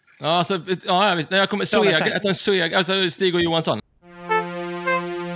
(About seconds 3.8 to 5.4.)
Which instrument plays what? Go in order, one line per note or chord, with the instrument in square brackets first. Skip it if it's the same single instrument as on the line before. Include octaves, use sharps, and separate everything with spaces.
[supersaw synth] F3
[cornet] A4
C5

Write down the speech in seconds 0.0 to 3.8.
Ja, alltså, ja, jag vet. Jag kommer... Sagas Sueg, tank. att en Sueg, alltså Stig och Johansson.